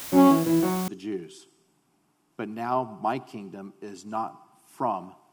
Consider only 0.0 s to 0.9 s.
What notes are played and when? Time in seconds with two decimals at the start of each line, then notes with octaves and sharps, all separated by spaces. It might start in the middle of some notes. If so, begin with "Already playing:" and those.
0.13 F#3 C#4 F#4
0.30 E3 E4
0.46 E3 E4
0.63 F#3 F#4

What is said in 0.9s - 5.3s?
the Jews. But now my kingdom is not from